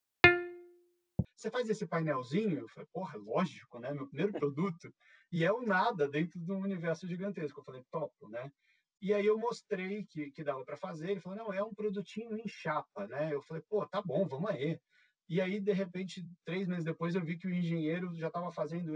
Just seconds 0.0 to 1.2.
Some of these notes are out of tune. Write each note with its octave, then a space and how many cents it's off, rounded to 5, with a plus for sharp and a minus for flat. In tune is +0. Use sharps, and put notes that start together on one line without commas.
F4 +10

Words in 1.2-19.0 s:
Você faz esse painelzinho? Eu falei, porra, lógico, né? Meu primeiro produto. e é o nada dentro de um universo gigantesco. Eu falei, topo, né? E aí eu mostrei que, que dava para fazer. Ele falou, não, é um produtinho em chapa, né? Eu falei, pô, tá bom, vamos aí. E aí, de repente, três meses depois, eu vi que o engenheiro já estava fazendo